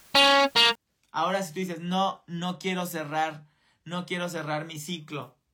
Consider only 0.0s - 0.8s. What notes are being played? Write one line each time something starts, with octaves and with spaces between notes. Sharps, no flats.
C#4
A#3